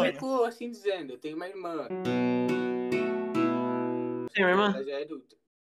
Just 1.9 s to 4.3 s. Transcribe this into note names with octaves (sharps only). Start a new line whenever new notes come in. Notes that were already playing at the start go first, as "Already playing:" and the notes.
Already playing: F#3
B2
B2 F#4
A3 F#4
B2 E4